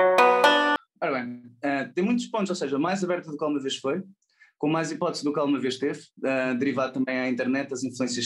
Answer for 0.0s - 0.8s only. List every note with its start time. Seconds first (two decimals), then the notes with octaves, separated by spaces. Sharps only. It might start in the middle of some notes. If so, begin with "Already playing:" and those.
Already playing: F#3
0.18 B3
0.44 D4